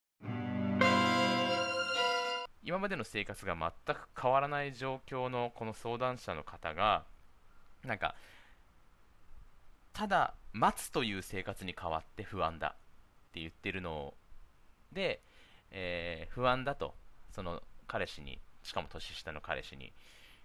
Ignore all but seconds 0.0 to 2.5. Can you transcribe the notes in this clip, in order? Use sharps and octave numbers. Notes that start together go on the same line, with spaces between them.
G2 B2
E4 C5 F5
F6
B4 F5